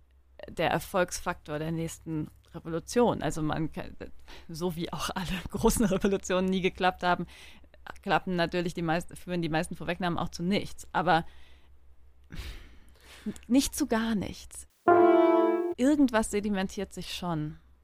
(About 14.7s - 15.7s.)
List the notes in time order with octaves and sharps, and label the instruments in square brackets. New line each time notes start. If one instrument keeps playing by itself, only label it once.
[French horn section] A3 E4 [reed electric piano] F4 G4